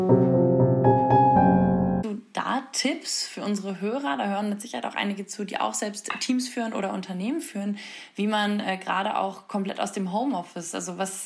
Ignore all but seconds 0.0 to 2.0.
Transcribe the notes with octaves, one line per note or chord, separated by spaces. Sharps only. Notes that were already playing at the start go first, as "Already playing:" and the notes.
Already playing: F#3
C3
F3
C3
C3 G#5
C3 G#5
F#1 G5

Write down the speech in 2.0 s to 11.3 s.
du da Tipps für unsere Hörer? Da hören mit Sicherheit auch einige zu, die auch selbst Teams führen oder Unternehmen führen, wie man äh, gerade auch komplett aus dem Homeoffice, also was